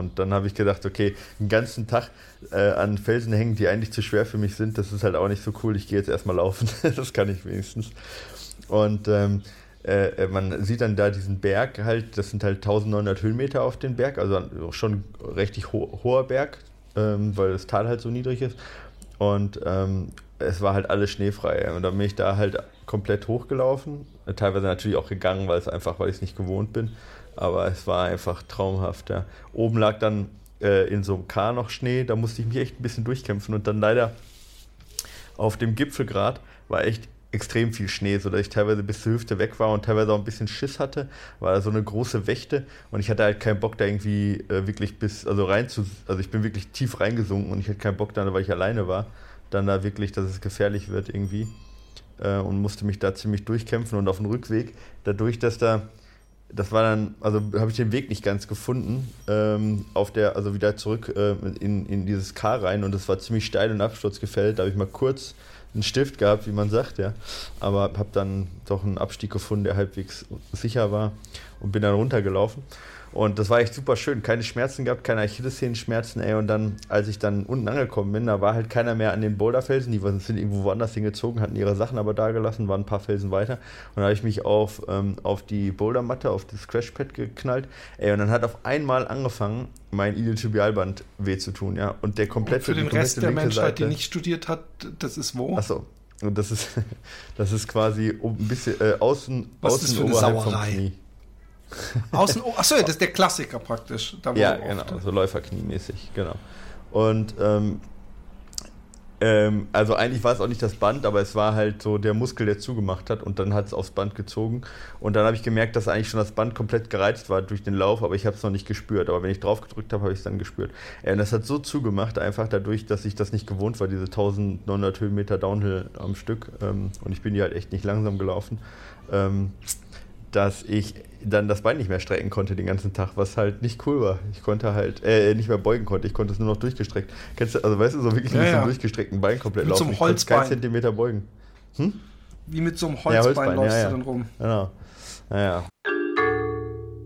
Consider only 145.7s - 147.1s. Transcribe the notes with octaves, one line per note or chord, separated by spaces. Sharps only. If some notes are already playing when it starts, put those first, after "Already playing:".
D4 F4 G4 G#4
D2 A2 G#4 A4 D6 D#6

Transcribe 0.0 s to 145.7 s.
Und dann habe ich gedacht, okay, einen ganzen Tag äh, an Felsen hängen, die eigentlich zu schwer für mich sind, das ist halt auch nicht so cool. Ich gehe jetzt erstmal laufen. das kann ich wenigstens. Und ähm, äh, man sieht dann da diesen Berg halt, das sind halt 1900 Höhenmeter auf den Berg, also schon richtig ho hoher Berg, ähm, weil das Tal halt so niedrig ist. Und ähm, es war halt alles schneefrei. Und dann bin ich da halt komplett hochgelaufen. Teilweise natürlich auch gegangen, weil es einfach, weil ich es nicht gewohnt bin. Aber es war einfach traumhaft. Ja. Oben lag dann äh, in so einem K noch Schnee, da musste ich mich echt ein bisschen durchkämpfen und dann leider auf dem Gipfelgrad war echt extrem viel Schnee, sodass ich teilweise bis zur Hüfte weg war und teilweise auch ein bisschen Schiss hatte, war da so eine große Wächte und ich hatte halt keinen Bock da irgendwie äh, wirklich bis, also rein zu, also ich bin wirklich tief reingesunken und ich hatte keinen Bock da, weil ich alleine war, dann da wirklich, dass es gefährlich wird irgendwie äh, und musste mich da ziemlich durchkämpfen und auf dem Rückweg, dadurch, dass da das war dann, also habe ich den Weg nicht ganz gefunden, ähm, auf der, also wieder zurück äh, in, in dieses Car rein und es war ziemlich steil und absturzgefällt. Da habe ich mal kurz einen Stift gehabt, wie man sagt, ja. Aber habe dann doch einen Abstieg gefunden, der halbwegs sicher war und bin dann runtergelaufen. Und das war echt super schön. Keine Schmerzen gehabt, keine Achillessehenschmerzen, ey. Und dann, als ich dann unten angekommen bin, da war halt keiner mehr an den Boulderfelsen. Die sind irgendwo woanders hingezogen, hatten ihre Sachen aber da gelassen, waren ein paar Felsen weiter. Und da habe ich mich auf, ähm, auf die Bouldermatte, auf das Crashpad geknallt. Ey, und dann hat auf einmal angefangen, mein Iliotibialband weh zu tun, ja. Und der komplette. Und für den Rest der Menschheit, Seite, die nicht studiert hat, das ist wo? Achso. Und das ist, das ist quasi ein bisschen äh, außen, Was außen ist für eine Sauerei? vom Knie. Außen, oh, achso, das ist der Klassiker praktisch. ja, genau, so Läuferkniemäßig, genau. Und ähm, ähm, also eigentlich war es auch nicht das Band, aber es war halt so der Muskel, der zugemacht hat und dann hat es aufs Band gezogen. Und dann habe ich gemerkt, dass eigentlich schon das Band komplett gereizt war durch den Lauf, aber ich habe es noch nicht gespürt. Aber wenn ich drauf gedrückt habe, habe ich es dann gespürt. Äh, und das hat so zugemacht, einfach dadurch, dass ich das nicht gewohnt war, diese 1900 Höhenmeter Downhill am Stück. Ähm, und ich bin die halt echt nicht langsam gelaufen. Ähm, dass ich dann das Bein nicht mehr strecken konnte den ganzen Tag, was halt nicht cool war. Ich konnte halt, äh, nicht mehr beugen konnte, ich konnte es nur noch durchgestreckt. Kennst du, also weißt du, so wirklich ja, mit ja. so einem durchgestreckten Bein komplett mit laufen. Mit so einem Holzbein. keinen Zentimeter beugen. Hm? Wie mit so einem Holzbein, ja, Holzbein läufst ja, du dann rum. Genau. Naja.